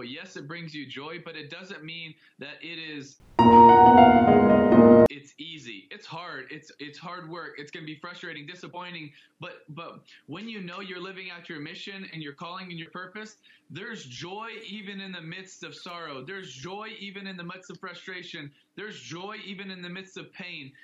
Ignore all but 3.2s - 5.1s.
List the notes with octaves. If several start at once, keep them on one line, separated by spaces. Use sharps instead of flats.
A#2 A#5
F#5
B3 F#5
F5
G#3 D#5
D#5
A#2 D#5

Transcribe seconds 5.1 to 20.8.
It's easy. It's hard. It's it's hard work. It's going to be frustrating, disappointing. But but when you know you're living out your mission and your calling and your purpose, there's joy even in the midst of sorrow. There's joy even in the midst of. There's joy even in the midst of pain.